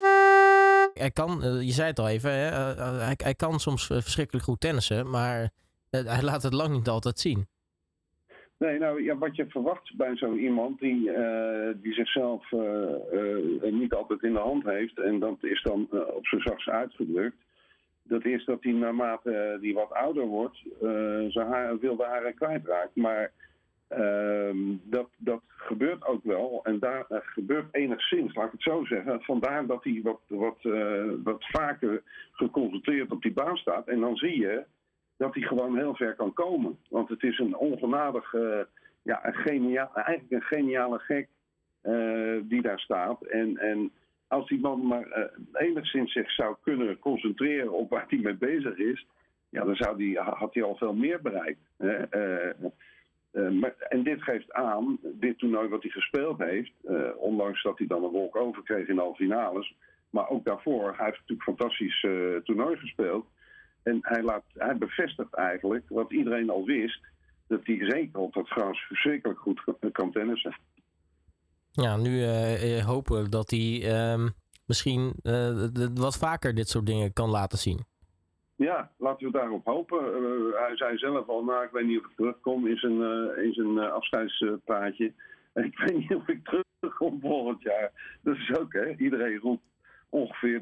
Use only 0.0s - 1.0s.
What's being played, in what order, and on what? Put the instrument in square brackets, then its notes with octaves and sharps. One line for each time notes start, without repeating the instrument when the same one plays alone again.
[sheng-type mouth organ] G4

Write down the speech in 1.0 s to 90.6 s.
hij kan, je zei het al even, hè, hij, hij kan soms verschrikkelijk goed tennissen, maar hij laat het lang niet altijd zien. Nee, nou ja, wat je verwacht bij zo iemand die, uh, die zichzelf uh, uh, niet altijd in de hand heeft, en dat is dan op zijn zachtst uitgedrukt, dat is dat hij naarmate die wat ouder wordt, zijn haar, wilde haren kwijtraakt. Maar ehm, dat, dat gebeurt ook wel, en daar gebeurt enigszins, laat ik het zo zeggen. Vandaar dat hij wat, wat, wat vaker geconcentreerd op die baan staat. En dan zie je dat hij gewoon heel ver kan komen. Want het is een ongenadig, uh, ja, een eigenlijk een geniale gek uh, die daar staat. En, en als die man maar uh, enigszins zich zou kunnen concentreren op waar hij mee bezig is, ja, dan zou die, had hij al veel meer bereikt. maar, en dit geeft aan, dit toernooi wat hij gespeeld heeft, ondanks dat hij dan een wolk over kreeg in de finales, maar ook daarvoor, hij heeft natuurlijk fantastisch toernooi gespeeld. En hij, laat, hij bevestigt eigenlijk wat iedereen al wist: dat hij zeker op dat gras verschrikkelijk goed kan tennissen. Ja, nu uh, hopen dat hij uh, misschien uh, wat vaker dit soort dingen kan laten zien. Ja, laten we daarop hopen. hij zei zelf al, nou, ik weet niet of ik terugkom in zijn, in zijn afscheidspraatje. En ik weet niet of ik terugkom volgend jaar. Dat is ook, hè. Iedereen roept ongeveer,